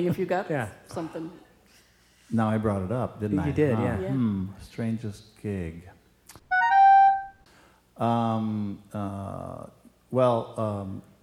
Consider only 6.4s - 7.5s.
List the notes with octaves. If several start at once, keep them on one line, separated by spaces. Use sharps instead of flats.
F#5
A#5
G5